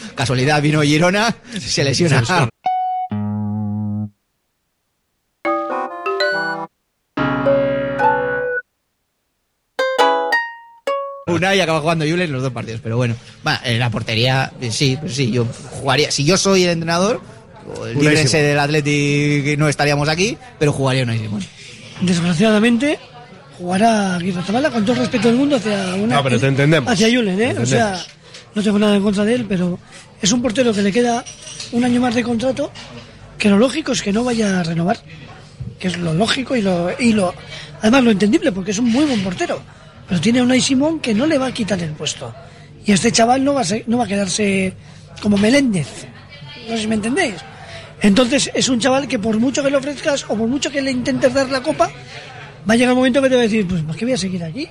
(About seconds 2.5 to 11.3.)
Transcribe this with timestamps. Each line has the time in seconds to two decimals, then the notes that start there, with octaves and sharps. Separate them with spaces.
2.66 F#5
3.11 G#2
5.45 E4 D5 G5 D#6
5.70 B3 C4 F#4 C5 A5
5.90 F4
6.06 G4
6.20 D5 F#6
6.33 E3 G3
7.17 B1 C#3
7.46 C#5
7.99 B4 G#5 A5
9.79 C5
9.98 C#4 E4 G#4 B4
10.32 A#5
10.87 C#5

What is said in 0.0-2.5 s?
casualidad, vino Girona, se lesiona lesiona.